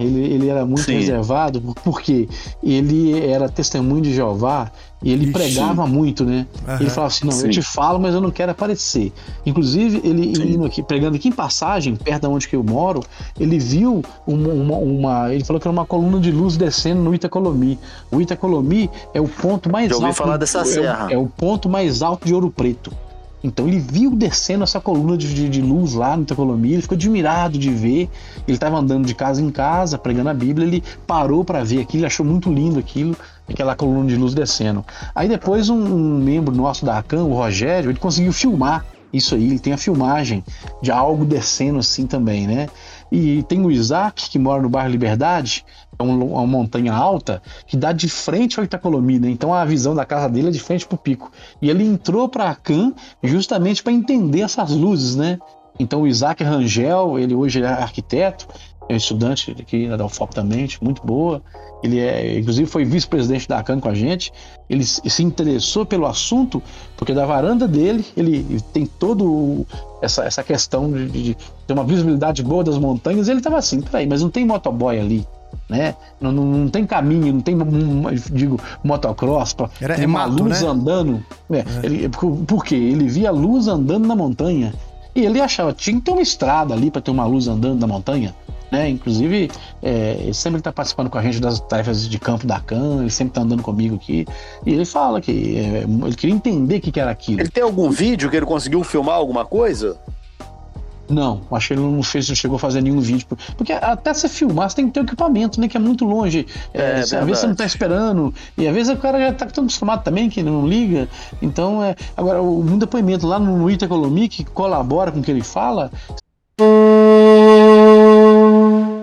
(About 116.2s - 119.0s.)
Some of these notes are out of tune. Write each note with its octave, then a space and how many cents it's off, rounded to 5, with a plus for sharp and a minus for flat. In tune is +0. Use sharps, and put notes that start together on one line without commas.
A3 -35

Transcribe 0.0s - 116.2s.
Ele, ele era muito Sim. reservado, porque ele era testemunho de Jeová e ele Ixi. pregava muito, né? Uhum. Ele falava assim: não, Sim. eu te falo, mas eu não quero aparecer. Inclusive, ele indo aqui, pregando aqui em passagem, perto de onde que eu moro, ele viu uma, uma, uma, Ele falou que era uma coluna de luz descendo no Itacolomi. O Itacolomi é o ponto mais eu alto. ouvi falar dessa é, serra. É o ponto mais alto de Ouro Preto. Então ele viu descendo essa coluna de, de, de luz lá no Itacolomi, ele ficou admirado de ver. Ele estava andando de casa em casa, pregando a Bíblia, ele parou para ver aquilo, achou muito lindo aquilo, aquela coluna de luz descendo. Aí depois um, um membro nosso da ACAM, o Rogério, ele conseguiu filmar isso aí, ele tem a filmagem de algo descendo assim também, né? E tem o Isaac, que mora no bairro Liberdade, é uma montanha alta, que dá de frente ao Itacolomi, né? Então a visão da casa dele é de frente pro pico. E ele entrou para a CAN justamente para entender essas luzes, né? Então o Isaac Rangel, ele hoje é arquiteto, é estudante aqui da UFOP também, muito boa. Ele é, inclusive, foi vice-presidente da CAN com a gente. Ele se interessou pelo assunto, porque da varanda dele ele tem todo essa, essa questão de, de ter uma visibilidade boa das montanhas. Ele estava assim, peraí, mas não tem motoboy ali. Né? Não, não, não, tem caminho, não tem, digo, motocross, Era, tem é uma mato, luz né? andando. É, é. Ele, por, por quê? Ele via luz andando na montanha. E ele achava, tinha que ter uma estrada ali para ter uma luz andando na montanha. né? Inclusive, é, ele sempre está participando com a gente das tarefas de campo da CAN, ele sempre está andando comigo aqui. E ele fala que é, ele queria entender o que, que era aquilo. Ele tem algum vídeo que ele conseguiu filmar alguma coisa? Não, acho que ele não fez, não chegou a fazer nenhum vídeo. Porque até você filmar, você tem que ter o equipamento, né? Que é muito longe. É, É, às vezes você não tá esperando. E às vezes o cara já tá tão acostumado também, que não liga. Então, é. Agora, o um depoimento lá no Itacolomi, que colabora com o que ele fala, que